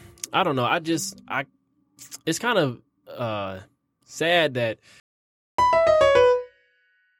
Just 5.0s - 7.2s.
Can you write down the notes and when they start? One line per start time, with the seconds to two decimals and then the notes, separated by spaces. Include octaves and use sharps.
5.58 B5
5.73 E5
5.87 D#5
6.01 C#5
6.15 B4